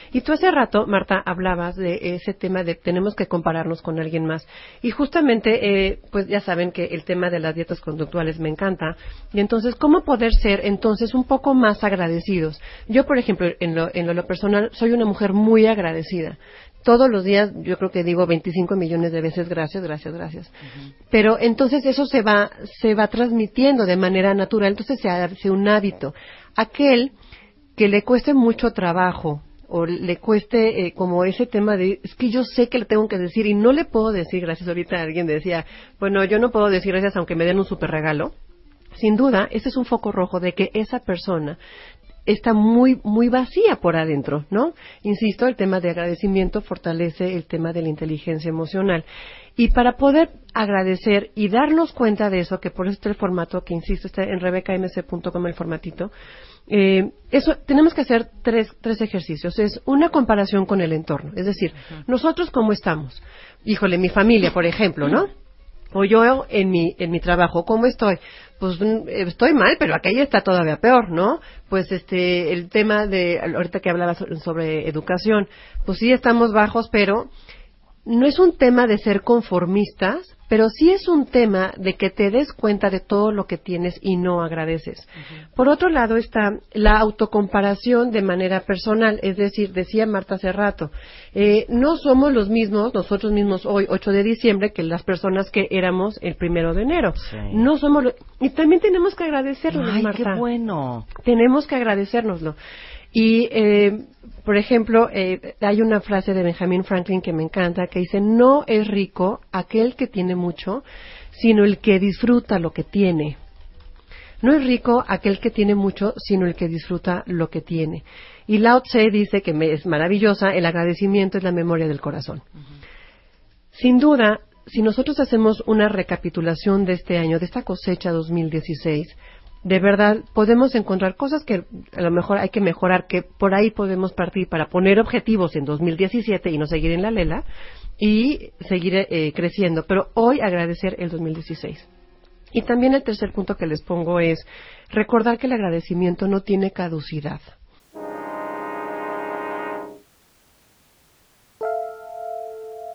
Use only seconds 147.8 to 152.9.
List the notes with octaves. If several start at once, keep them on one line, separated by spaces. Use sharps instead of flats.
G2 C#3 F3 G#3 D#4
A4 E5 F5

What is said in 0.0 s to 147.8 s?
Y tú hace rato, Marta, hablabas de ese tema de tenemos que compararnos con alguien más. Y justamente, eh, pues ya saben que el tema de las dietas conductuales me encanta. Y entonces, ¿cómo poder ser entonces un poco más agradecidos? Yo, por ejemplo, en lo, en lo personal, soy una mujer muy agradecida todos los días yo creo que digo 25 millones de veces gracias, gracias, gracias. Pero entonces eso se va se va transmitiendo de manera natural, entonces se hace un hábito. Aquel que le cueste mucho trabajo o le cueste eh, como ese tema de es que yo sé que le tengo que decir y no le puedo decir gracias ahorita alguien decía bueno yo no puedo decir gracias aunque me den un super regalo sin duda ese es un foco rojo de que esa persona está muy muy vacía por adentro, ¿no? Insisto, el tema de agradecimiento fortalece el tema de la inteligencia emocional. Y para poder agradecer y darnos cuenta de eso, que por eso está el formato, que insisto, está en rebecamc.com el formatito, eh, eso tenemos que hacer tres, tres ejercicios. Es una comparación con el entorno, es decir, nosotros cómo estamos. Híjole, mi familia, por ejemplo, ¿no? O yo en mi, en mi trabajo, ¿cómo estoy? Pues estoy mal, pero aquella está todavía peor, ¿no? Pues este, el tema de, ahorita que hablaba so- sobre educación, pues sí estamos bajos, pero no es un tema de ser conformistas, pero sí es un tema de que te des cuenta de todo lo que tienes y no agradeces. Por otro lado está la autocomparación de manera personal, es decir, decía Marta hace rato, eh, no somos los mismos, nosotros mismos hoy, 8 de diciembre, que las personas que éramos el primero de enero. Sí. No somos, lo- y también tenemos que agradecerlo, Ay, Marta qué bueno. tenemos que agradecérnoslo. Y, eh, por ejemplo, eh, hay una frase de Benjamin Franklin que me encanta, que dice, no es rico aquel que tiene mucho, sino el que disfruta lo que tiene. No es rico aquel que tiene mucho, sino el que disfruta lo que tiene. Y Lao Tse dice que me- es maravillosa, el agradecimiento es la memoria del corazón. Sin duda, si nosotros hacemos una recapitulación de este año, de esta cosecha 2016, de verdad podemos encontrar cosas que a lo mejor hay que mejorar, que por ahí podemos partir para poner objetivos en 2017 y no seguir en la lela y seguir eh, creciendo. Pero hoy agradecer el 2016. Y también el tercer punto que les pongo es recordar que el agradecimiento no tiene caducidad.